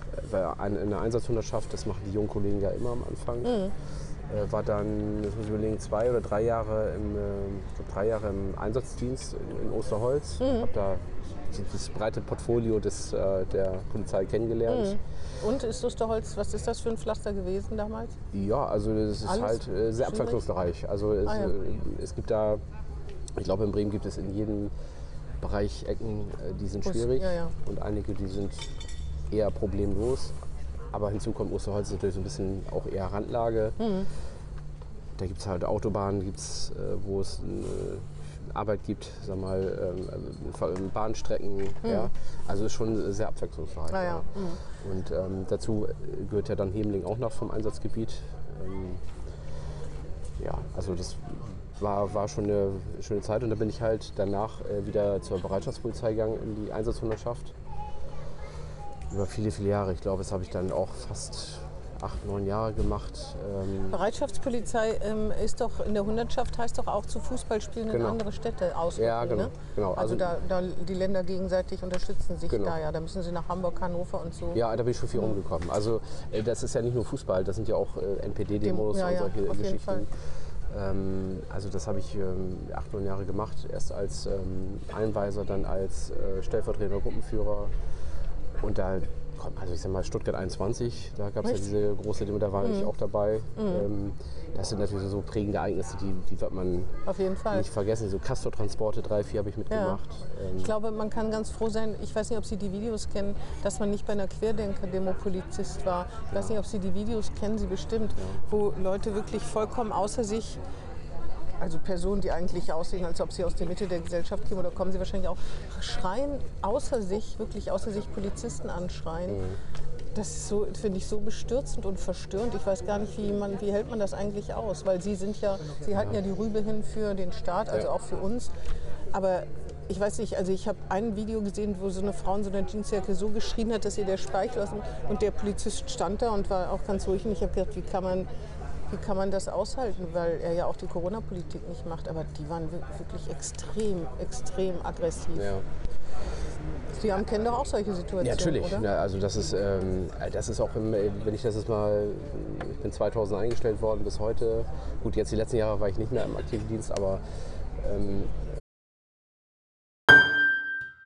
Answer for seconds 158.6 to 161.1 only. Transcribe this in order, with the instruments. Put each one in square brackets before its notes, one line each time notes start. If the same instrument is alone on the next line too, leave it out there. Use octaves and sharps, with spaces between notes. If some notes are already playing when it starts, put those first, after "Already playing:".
[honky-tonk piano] G6